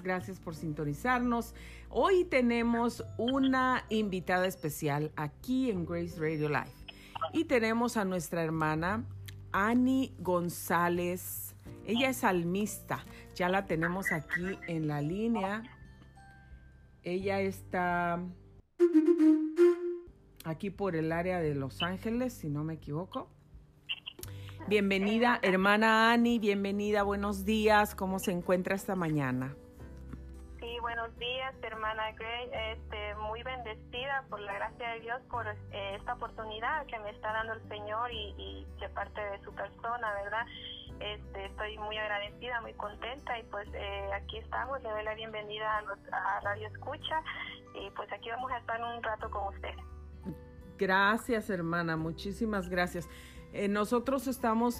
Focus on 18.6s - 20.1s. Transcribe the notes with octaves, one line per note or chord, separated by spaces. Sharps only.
F4
D#4
F4
D#4
F4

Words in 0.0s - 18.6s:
gracias por sintonizarnos. Hoy tenemos una invitada especial aquí en Grace Radio Live y tenemos a nuestra hermana Annie González. Ella es salmista, ya la tenemos aquí en la línea. Ella está